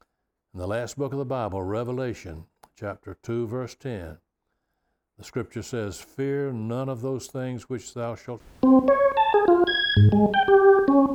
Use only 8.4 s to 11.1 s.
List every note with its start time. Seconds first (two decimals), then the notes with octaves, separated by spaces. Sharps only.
8.63 C4
8.88 C#5
9.17 A5
9.34 G#4
9.48 F4
9.67 G#6
9.97 G#2
10.12 G#3
10.34 G5
10.48 G4
10.88 C#4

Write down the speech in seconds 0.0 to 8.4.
In the last book of the Bible, Revelation, chapter 2, verse 10, the scripture says, Fear none of those things which thou shalt